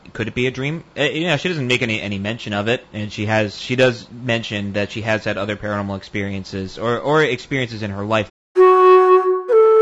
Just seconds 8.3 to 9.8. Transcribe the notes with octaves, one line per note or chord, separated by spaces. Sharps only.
F#4
B4
A4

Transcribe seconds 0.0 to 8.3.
Could it be a dream? Uh, you know, she doesn't make any any mention of it, and she has she does mention that she has had other paranormal experiences or or experiences in her life